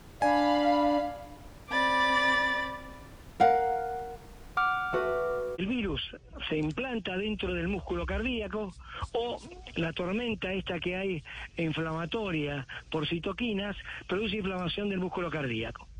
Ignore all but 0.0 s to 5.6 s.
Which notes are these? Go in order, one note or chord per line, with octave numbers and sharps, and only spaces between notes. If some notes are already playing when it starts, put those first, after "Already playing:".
D4 F5 G#5 B5
C4 D5 B5 A6
A#4 F5 F#5
F#5 D6 F6
A3 F#4 B4